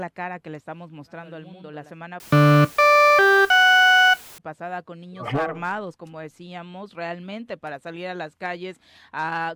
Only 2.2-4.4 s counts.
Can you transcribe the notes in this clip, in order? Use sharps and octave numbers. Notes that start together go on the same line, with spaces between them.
D3
D5
G4
F#5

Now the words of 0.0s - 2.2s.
la cara que le estamos mostrando al mundo. La semana